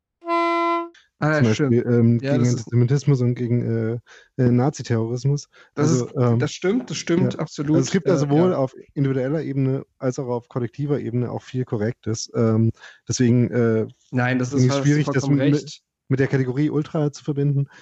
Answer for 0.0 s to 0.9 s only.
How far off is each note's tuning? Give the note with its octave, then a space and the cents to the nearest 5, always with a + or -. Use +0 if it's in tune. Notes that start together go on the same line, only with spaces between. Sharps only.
E4 +45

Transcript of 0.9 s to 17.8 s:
ah, zum Beispiel ähm, ja, gegen Antisemitismus und gegen äh, äh, Naziterrorismus. Das, also, ist, ähm, das stimmt, das stimmt, ja. absolut. Also es gibt also sowohl ja. auf individueller Ebene als auch auf kollektiver Ebene auch viel Korrektes. Ähm, deswegen äh, Nein, das ist schwierig, das mit, mit, der Kategorie Ultra zu verbinden.